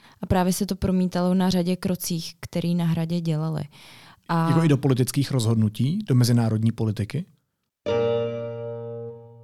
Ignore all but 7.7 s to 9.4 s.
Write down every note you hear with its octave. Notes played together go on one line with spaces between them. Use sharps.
A#2 A#4 D5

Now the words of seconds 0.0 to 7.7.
A právě se to promítalo na řadě krocích, který na hradě dělali. A... Jako i do politických rozhodnutí, do mezinárodní politiky?